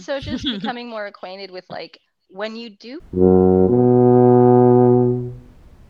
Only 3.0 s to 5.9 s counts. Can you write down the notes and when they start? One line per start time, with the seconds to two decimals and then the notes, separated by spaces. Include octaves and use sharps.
3.15 F#2
3.69 B2